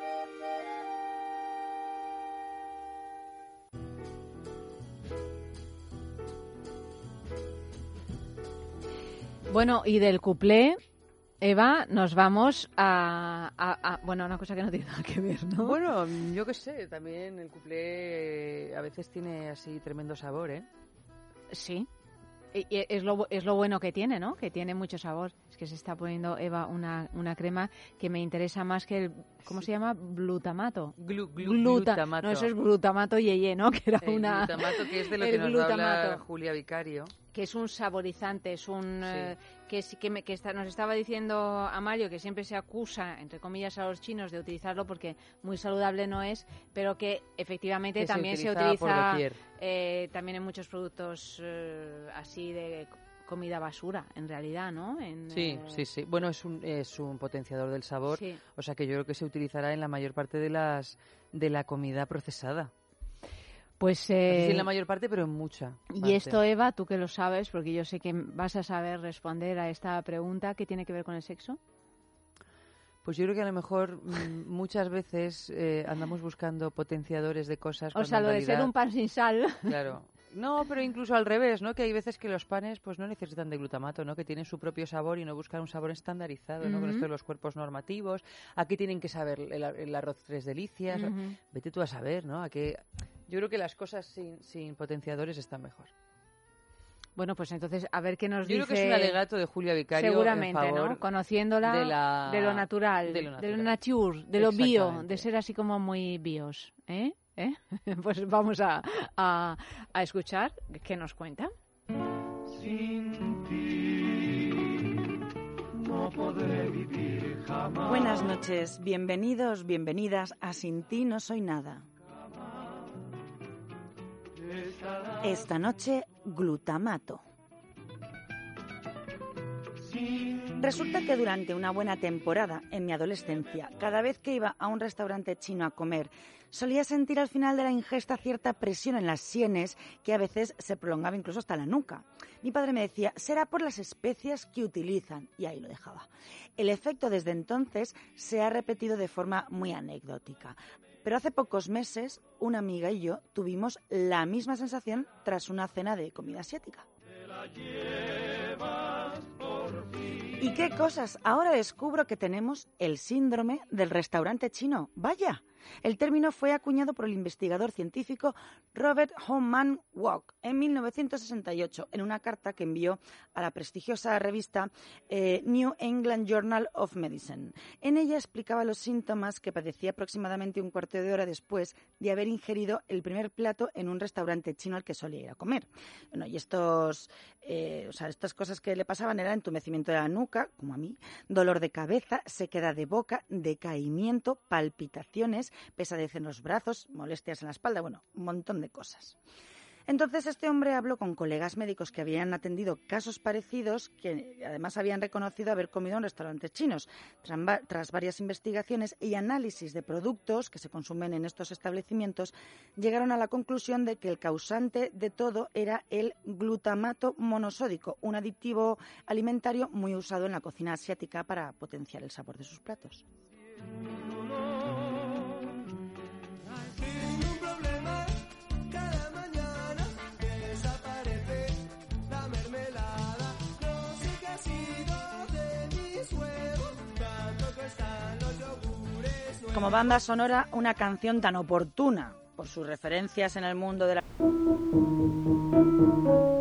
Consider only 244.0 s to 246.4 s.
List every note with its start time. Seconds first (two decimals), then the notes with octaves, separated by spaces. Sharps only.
244.20 E4
244.47 E4
244.73 D#3
244.99 D#3
245.26 D#3
245.53 E4
245.79 D#3
246.05 C#4